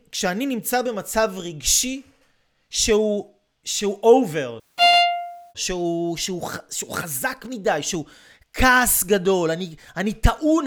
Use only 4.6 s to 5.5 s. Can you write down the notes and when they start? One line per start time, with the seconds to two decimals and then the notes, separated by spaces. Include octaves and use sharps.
4.79 F5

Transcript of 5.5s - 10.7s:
שהוא, שהוא, שהוא חזק מדי, שהוא כעס גדול, אני, אני טעון